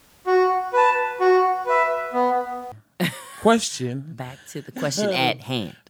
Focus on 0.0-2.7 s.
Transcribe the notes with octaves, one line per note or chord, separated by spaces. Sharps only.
F#4
B4 A5
F#4
B4 E5
B3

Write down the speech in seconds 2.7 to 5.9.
the question, Back to the question at hand.